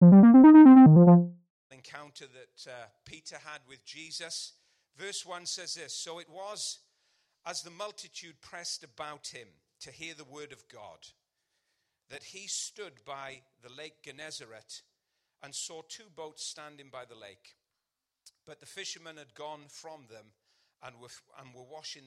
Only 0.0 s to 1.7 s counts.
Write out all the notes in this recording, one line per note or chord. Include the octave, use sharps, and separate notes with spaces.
F3
G3
A#3
C4
D#4
D#4
C4
C4
D#3
F3
F3